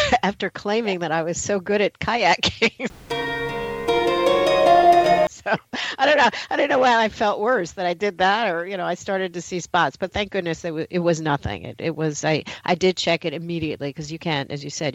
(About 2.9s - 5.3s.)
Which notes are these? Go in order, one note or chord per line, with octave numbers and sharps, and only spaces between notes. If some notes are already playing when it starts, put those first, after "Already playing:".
C#3 A#4
G#3
F4 A#4
C5
F#3 C#5
D#5
F4 F5
D#5
F3 D#5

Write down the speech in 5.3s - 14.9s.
so I don't know. I don't know why I felt worse that I did that, or you know, I started to see spots. But thank goodness it was, it was nothing. It, it was I I did check it immediately because you can't, as you said,